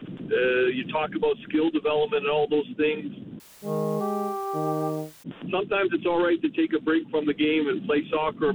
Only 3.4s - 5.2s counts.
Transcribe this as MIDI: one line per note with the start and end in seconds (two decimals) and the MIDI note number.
3.64 3.98 51
3.64 4.31 56
4.00 4.98 67
4.55 5.05 51